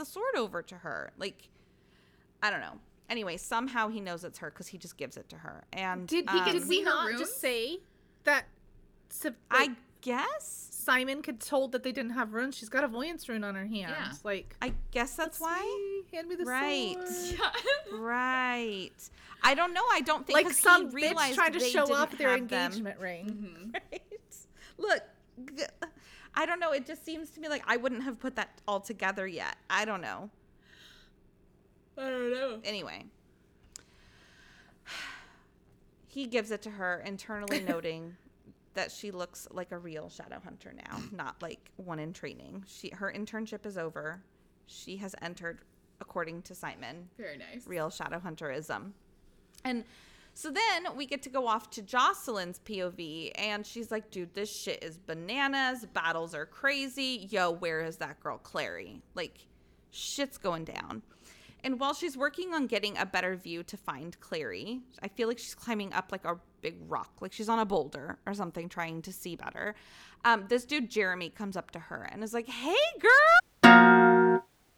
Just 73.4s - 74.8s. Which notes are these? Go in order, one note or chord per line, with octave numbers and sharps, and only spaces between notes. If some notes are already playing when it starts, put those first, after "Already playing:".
F3 A#3 F#4 F5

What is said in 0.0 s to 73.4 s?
sword over to her? Like, I don't know. Anyway, somehow he knows it's her because he just gives it to her. And Did he um, did we see her not runes? just say that Seb- I like, guess. Simon could told that they didn't have runes? She's got a voyance rune on her hand. Yeah. Like I guess that's why. "See, hand me the Right. sword." Right. I don't know. I don't think Like some he bitch realized trying to show off their have them. engagement ring. Mm-hmm. Right. Look, I don't know. It just seems to me like I wouldn't have put that all together yet. I don't know. I don't know. Anyway, he gives it to her, internally noting that she looks like a real shadow hunter now, not like one in training. She her internship is over. She has entered, according to Simon, Very nice. real shadow hunterism. And so then we get to go off to Jocelyn's POV, and she's like, dude, this shit is bananas. Battles are crazy. Yo, where is that girl, Clary? Like, shit's going down. And while she's working on getting a better view to find Clary, I feel like she's climbing up like a big rock, like she's on a boulder or something, trying to see better. Um, this dude, Jeremy, comes up to her and is like, Hey, girl,